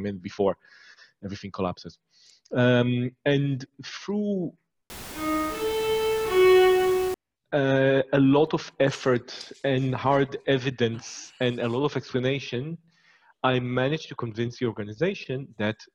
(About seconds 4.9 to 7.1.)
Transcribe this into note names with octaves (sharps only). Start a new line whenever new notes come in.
D#4
A4
F#4